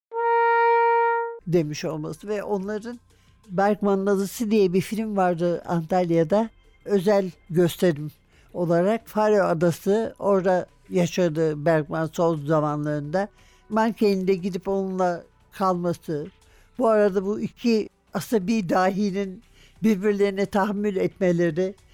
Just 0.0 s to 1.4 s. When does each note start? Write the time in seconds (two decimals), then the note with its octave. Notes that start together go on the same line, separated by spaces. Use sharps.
0.14 A#4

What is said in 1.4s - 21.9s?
demiş olması ve onların Bergman'ın Adısı diye bir film vardı Antalya'da özel gösterim olarak Faro Adası orada yaşadı Bergman son zamanlarında. Manken'in de gidip onunla kalması. Bu arada bu iki asabi dahinin birbirlerine tahammül etmeleri